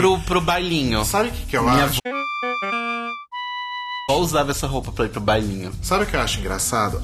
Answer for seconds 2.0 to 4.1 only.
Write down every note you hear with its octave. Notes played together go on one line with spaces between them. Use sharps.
B3
C#4 D6
B3
G3
A#3
B5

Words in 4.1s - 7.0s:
avó usava essa roupa pra ir pro bailinho. Sabe o que eu acho engraçado?